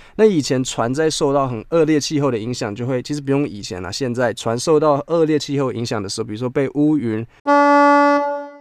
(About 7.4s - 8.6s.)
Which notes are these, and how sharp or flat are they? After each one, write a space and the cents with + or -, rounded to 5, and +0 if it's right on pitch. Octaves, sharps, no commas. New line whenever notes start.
D4 -40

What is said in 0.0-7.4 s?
那以前船在受到很恶劣气候的影响，就会其实不用以前了，现在船受到恶劣气候影响的时候，比如说被乌云、